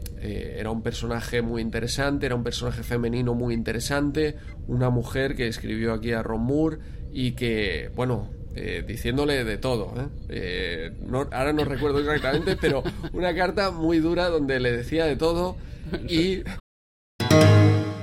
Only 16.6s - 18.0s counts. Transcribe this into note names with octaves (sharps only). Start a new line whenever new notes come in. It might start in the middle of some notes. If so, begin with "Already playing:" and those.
B2
D#3
G#2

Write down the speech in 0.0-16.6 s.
eh, era un personaje muy interesante, era un personaje femenino muy interesante, una mujer que escribió aquí a Ron Moore y que, bueno, eh, diciéndole de todo. ¿eh? No- ahora no recuerdo exactamente, pero una carta muy dura donde le decía de todo. Y